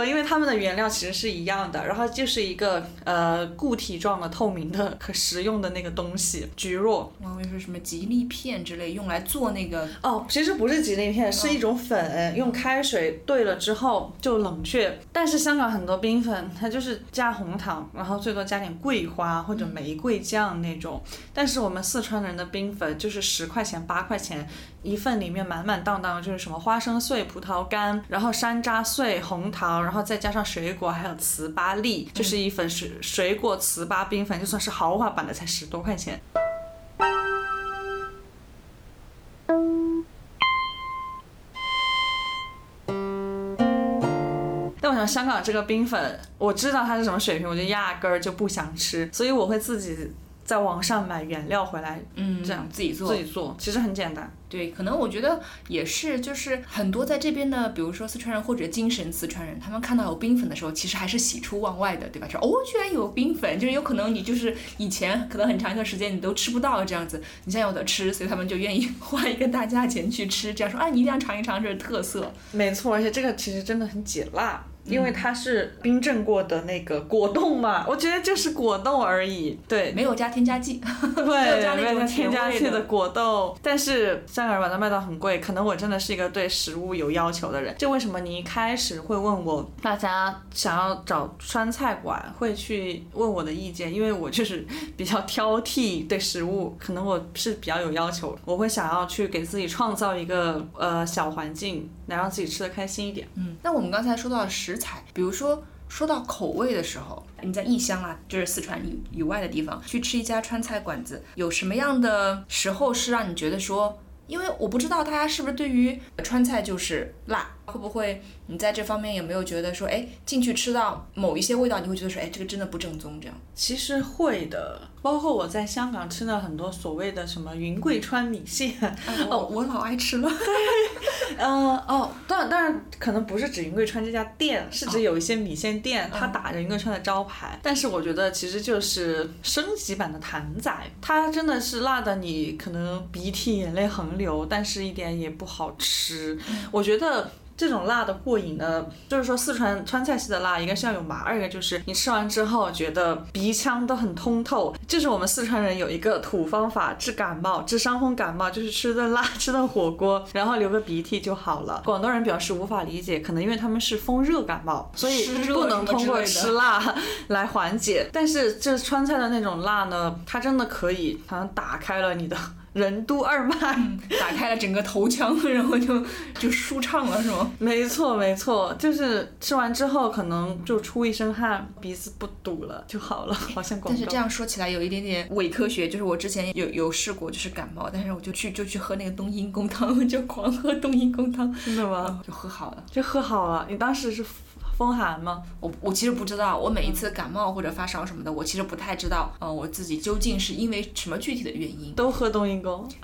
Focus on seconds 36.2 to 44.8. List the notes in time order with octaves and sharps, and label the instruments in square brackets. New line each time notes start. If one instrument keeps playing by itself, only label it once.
[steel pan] E5
[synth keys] G4 E6 G6 [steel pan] A5 A#5
[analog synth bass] E4
[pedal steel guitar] C6
[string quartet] C6
[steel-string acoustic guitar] G3
A#3 C4
D#2 D3 F4 D5 A#5